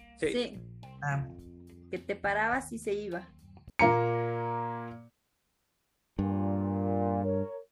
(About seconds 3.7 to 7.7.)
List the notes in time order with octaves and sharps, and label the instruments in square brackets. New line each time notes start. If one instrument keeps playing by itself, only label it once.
[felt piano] A#2 A#3 A#5 C#7
[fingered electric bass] G2 [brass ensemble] A#2
[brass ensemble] A#4 C#5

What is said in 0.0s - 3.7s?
Sí. Ah. Que te parabas y se iba.